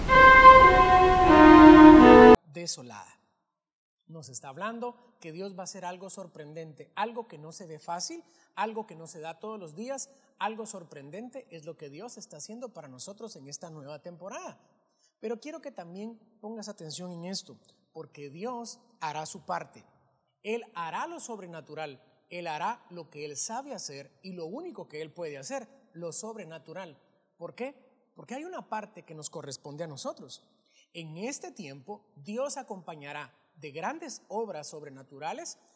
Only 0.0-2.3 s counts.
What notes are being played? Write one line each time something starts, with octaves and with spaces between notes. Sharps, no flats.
C5
F#4
D#4 F4
B3 A4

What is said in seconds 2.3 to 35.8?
desolada nos está hablando que Dios va a hacer algo sorprendente, algo que no se ve fácil, algo que no se da todos los días, algo sorprendente es lo que Dios está haciendo para nosotros en esta nueva temporada. Pero quiero que también pongas atención en esto, porque Dios hará su parte. Él hará lo sobrenatural, Él hará lo que Él sabe hacer y lo único que Él puede hacer, lo sobrenatural. ¿Por qué? Porque hay una parte que nos corresponde a nosotros. En este tiempo, Dios acompañará de grandes obras sobrenaturales,